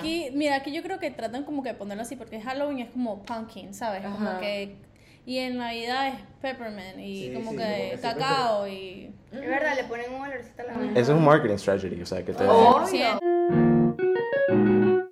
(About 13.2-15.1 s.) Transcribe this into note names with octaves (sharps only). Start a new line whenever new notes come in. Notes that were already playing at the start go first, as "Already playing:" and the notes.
Already playing: F4
F2 D#3 A#3 F4
F#4
A#4
C#5
A#2 G#3 D#4 F#4
F#4
F#4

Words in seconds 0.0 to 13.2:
Aquí, mira, aquí yo creo que tratan como que de ponerlo así, porque Halloween es como pumpkin, ¿sabes? Ajá. Como que... Y en Navidad es peppermint y Sí, como sí, que como cacao y... Es verdad, le ponen un olorcito a la mano. Eso es un marketing strategy, o sea, que te... Obvio, 100%.